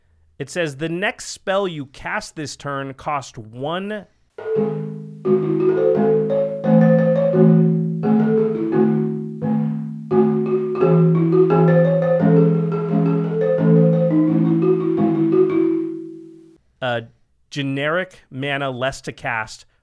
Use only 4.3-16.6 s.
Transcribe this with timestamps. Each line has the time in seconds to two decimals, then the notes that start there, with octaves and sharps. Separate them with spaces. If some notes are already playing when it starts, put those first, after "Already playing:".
4.38 A4
4.55 D#3 G#3 C4 G#4
5.25 D#3 G#3 C4 F#4
5.43 E4
5.60 F#4
5.69 A4
5.77 C5
5.94 D#3 G#3 C4 A4
6.30 C#5
6.64 E3 A3 C4 C5
6.81 C5
6.99 C5
7.16 C#5
7.33 E3 A3 C4 F#4
8.03 D#3 A3 C4 G#4
8.20 A4
8.37 G#4
8.55 E4
8.72 D#3 A3 C4 F#4
9.42 D#3 A3 C4
10.11 D#3 A3 C4 F#4
10.46 F#4
10.75 F#4
10.80 E3 C4 G#4
11.15 E4
11.32 F#4
11.50 E3 C4 G#4
11.68 C5
11.85 C#5
12.02 C5
12.20 E3 G#3 C#4 A4
12.37 G#4
12.55 G#4
12.72 G#4
12.89 E3 G#3 C#4 G#4
13.06 G#4
13.24 A4
13.41 C5
13.58 E3 A3 C#4 A4
13.76 C5
13.93 C5
14.11 D#4
14.27 E3 A3 C#4 E4
14.45 E4
14.62 F#4
14.80 E4
14.97 D#3 G#3 C4 E4
15.15 E4
15.32 F#4
15.50 E4